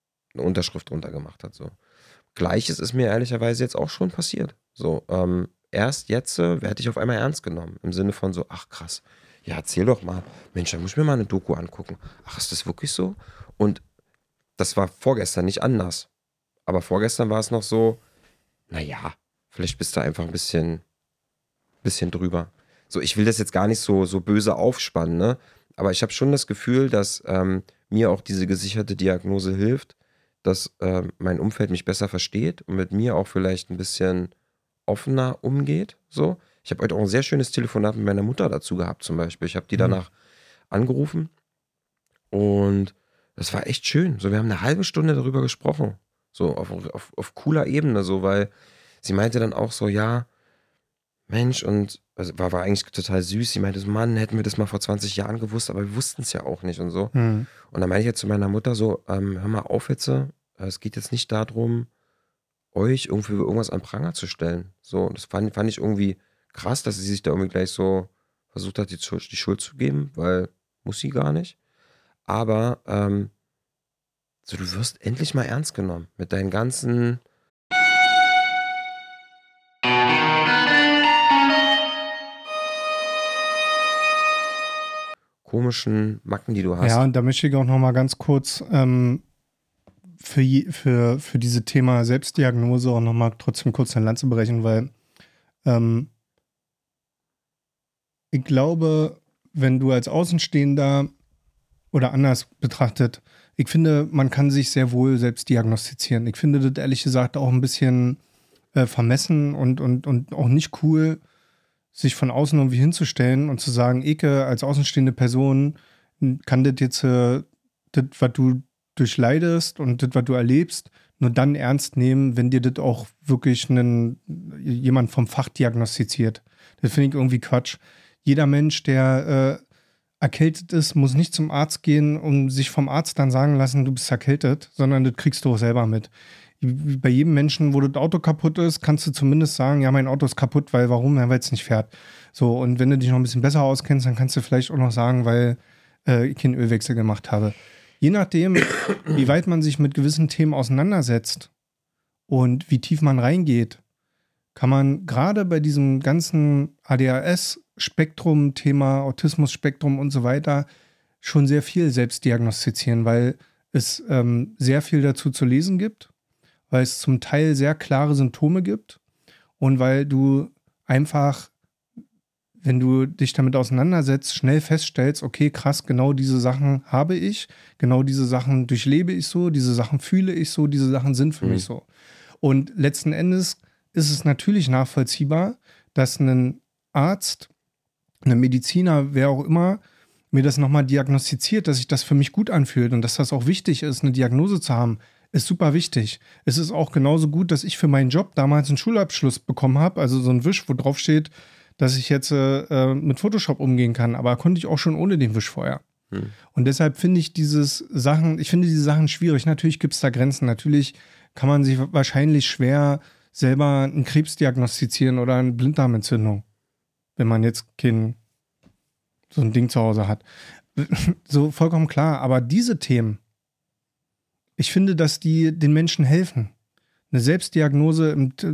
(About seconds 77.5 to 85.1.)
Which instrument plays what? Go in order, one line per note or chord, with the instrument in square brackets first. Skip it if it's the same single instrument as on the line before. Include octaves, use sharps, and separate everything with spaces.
[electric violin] F#5
[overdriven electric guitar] B2
D#3
B3
D4
A#5
C#4
D#5
[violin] D#5 D#6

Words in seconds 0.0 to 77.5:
Unterschrift drunter gemacht hat. So. Gleiches ist mir ehrlicherweise jetzt auch schon passiert. So, ähm, erst jetzt äh, werde ich auf einmal ernst genommen. Im Sinne von so, ach krass, ja, erzähl doch mal. Mensch, dann muss ich mir mal eine Doku angucken. Ach, ist das wirklich so? Und das war vorgestern nicht anders. Aber vorgestern war es noch so, naja, vielleicht bist du einfach ein bisschen, bisschen drüber. So, ich will das jetzt gar nicht so, so böse aufspannen, ne? Aber ich habe schon das Gefühl, dass ähm, mir auch diese gesicherte Diagnose hilft, dass ähm, mein Umfeld mich besser versteht und mit mir auch vielleicht ein bisschen offener umgeht. So. Ich habe heute auch ein sehr schönes Telefonat mit meiner Mutter dazu gehabt, zum Beispiel. Ich habe die mhm. danach angerufen und das war echt schön. So, wir haben eine halbe Stunde darüber gesprochen. So auf, auf, auf cooler Ebene, so, weil sie meinte dann auch so, ja, Mensch, und also war, war eigentlich total süß. Sie meinte so, Mann, hätten wir das mal vor 20 Jahren gewusst, aber wir wussten es ja auch nicht und so. Mhm. Und dann meinte ich jetzt zu meiner Mutter so, ähm, hör mal auf jetzt, es geht jetzt nicht darum, euch irgendwie irgendwas an Pranger zu stellen. So, das fand, fand ich irgendwie krass, dass sie sich da irgendwie gleich so versucht hat, die, die Schuld zu geben, weil muss sie gar nicht. Aber ähm, so, du wirst endlich mal ernst genommen mit deinen ganzen